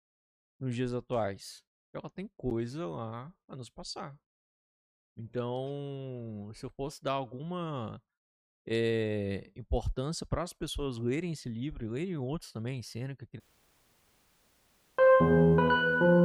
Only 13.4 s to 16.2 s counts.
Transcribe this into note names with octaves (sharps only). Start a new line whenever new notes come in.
C5
E2
B4
F#6
F3